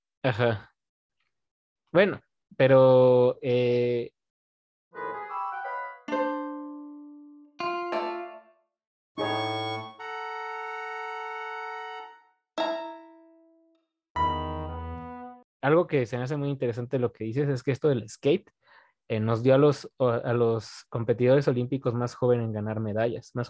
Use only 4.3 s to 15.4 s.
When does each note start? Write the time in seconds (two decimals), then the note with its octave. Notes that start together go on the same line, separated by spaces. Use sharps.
4.94 D#2 A2 F3 G#4 A#4 B4
5.12 G#4
5.30 G5 B5 C#6 D6 E6
5.52 F#5 G5
5.64 B4 C#5 D#5 F5 F#5 B5
6.08 D4 C5
7.60 F4
7.92 A3 D5
9.18 A2 D#4 G#4 C#5 C#6
9.99 A4 F#5 A#5
12.58 E4 A#5
14.16 E2 D#3 B5
14.69 B3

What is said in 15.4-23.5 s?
algo que se me hace muy interesante lo que dices es que esto del skate eh, nos dio a los, a los competidores olímpicos más jóvenes en ganar medallas, más